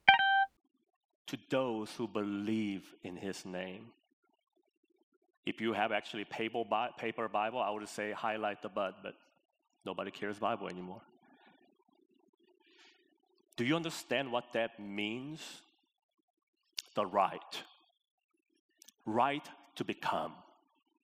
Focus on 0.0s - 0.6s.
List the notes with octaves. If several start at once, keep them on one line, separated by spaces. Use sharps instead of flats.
G5
A#5
G5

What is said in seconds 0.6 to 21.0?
to those who believe in his name. If you have actually paper, paper Bible, I would say highlight the bud, but nobody cares Bible anymore. Do you understand what that means? The right. Right to become.